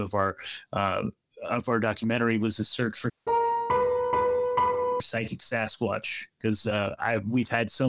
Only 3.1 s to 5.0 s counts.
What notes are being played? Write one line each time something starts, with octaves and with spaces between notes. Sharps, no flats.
A#4 A#5
B4 B5
B4 B5
B4 B5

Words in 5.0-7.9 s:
psychic Sasquatch because uh, I we've had so